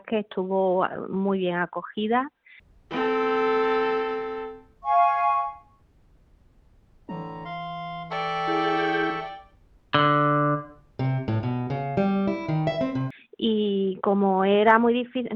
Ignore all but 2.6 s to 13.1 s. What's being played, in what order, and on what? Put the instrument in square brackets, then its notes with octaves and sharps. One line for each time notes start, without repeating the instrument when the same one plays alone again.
[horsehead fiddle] C4 A4
[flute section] F5 G#5 C#6
[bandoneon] A2 D3 A#5 [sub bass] E3
[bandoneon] F5 C6
[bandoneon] A4 E5 C#6 [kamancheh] D5 G5
[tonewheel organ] E4 G#4 G6
[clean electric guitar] D3
[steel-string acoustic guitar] C3
A2
B2
C#3
G3
E4
D#3
E5
C4
C3